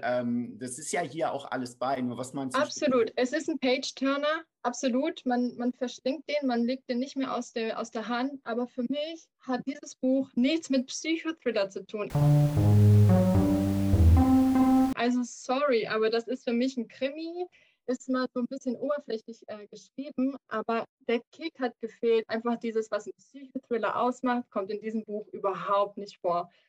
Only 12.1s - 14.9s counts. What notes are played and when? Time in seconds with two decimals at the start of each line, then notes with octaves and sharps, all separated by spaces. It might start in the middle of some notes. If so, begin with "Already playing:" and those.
12.15 D3
12.57 G#2
13.09 F#3
13.35 G2
13.93 E2
14.17 C4
14.55 C4